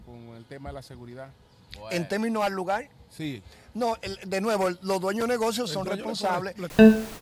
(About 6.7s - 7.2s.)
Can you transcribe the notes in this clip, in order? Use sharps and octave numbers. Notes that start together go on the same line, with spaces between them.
A3